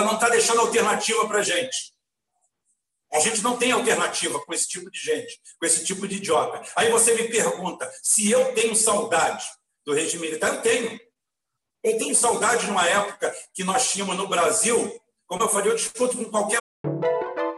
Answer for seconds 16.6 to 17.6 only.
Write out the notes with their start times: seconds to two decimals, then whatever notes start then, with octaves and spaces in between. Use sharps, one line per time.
16.84 D3 E3 F#3
17.02 A4 B4 E5 F5 A5 B5
17.21 F#4 B4 C5
17.36 E4 B4 D5 A5 C6 D#6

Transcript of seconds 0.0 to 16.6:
não está deixando alternativa para a gente. A gente não tem alternativa com esse tipo de gente, com esse tipo de idiota. Aí você me pergunta se eu tenho saudade do regime militar. Eu tenho. Eu tenho saudade de uma época que nós tínhamos no Brasil, como eu falei, eu discuto com qualquer